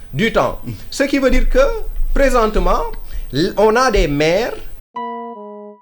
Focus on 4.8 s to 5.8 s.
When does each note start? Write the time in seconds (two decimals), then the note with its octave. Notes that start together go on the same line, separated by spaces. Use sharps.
4.96 A#3 B5
5.35 G#3